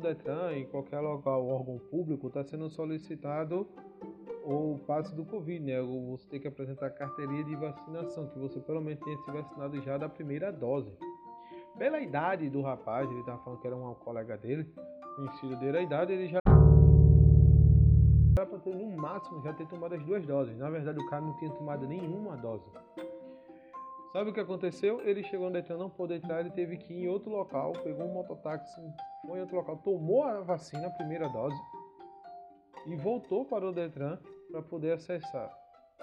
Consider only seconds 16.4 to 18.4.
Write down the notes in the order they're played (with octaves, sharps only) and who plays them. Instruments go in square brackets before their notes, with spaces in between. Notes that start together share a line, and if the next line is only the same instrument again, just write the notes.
[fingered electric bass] A1 D2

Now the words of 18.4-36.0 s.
era para ter no máximo já ter tomado as duas doses. Na verdade, o cara não tinha tomado nenhuma dose. Sabe o que aconteceu? Ele chegou no Detran, não pôde entrar, ele teve que ir em outro local, pegou um mototáxi, foi em outro local, tomou a vacina, a primeira dose, e voltou para o Detran para poder acessar